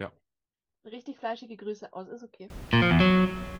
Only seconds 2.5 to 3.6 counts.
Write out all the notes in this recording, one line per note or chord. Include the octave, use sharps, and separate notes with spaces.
A#2
F3
E2
F#3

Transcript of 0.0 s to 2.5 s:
Richtig fleischige Grüße aus, ist okay.